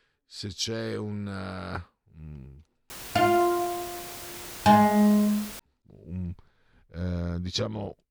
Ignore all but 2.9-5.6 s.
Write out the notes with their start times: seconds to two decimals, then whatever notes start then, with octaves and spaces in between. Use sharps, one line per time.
3.15 F4
4.66 G#3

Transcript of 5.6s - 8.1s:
un, eh, diciamo,